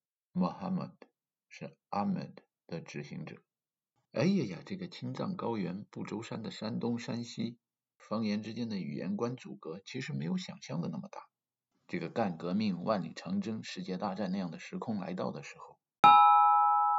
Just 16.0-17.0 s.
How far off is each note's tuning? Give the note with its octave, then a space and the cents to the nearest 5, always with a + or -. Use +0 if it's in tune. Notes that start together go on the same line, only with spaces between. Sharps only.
G#5 +0 B5 -10 E6 -10